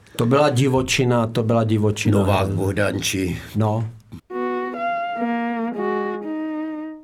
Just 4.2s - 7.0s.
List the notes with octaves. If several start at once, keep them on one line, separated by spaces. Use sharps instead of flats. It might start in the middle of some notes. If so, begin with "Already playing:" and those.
B3 F#4
F5
A#3
G#3 F#4
D#4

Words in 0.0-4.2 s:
To byla divočina, to byla divočina. Novák Bohdanči. No,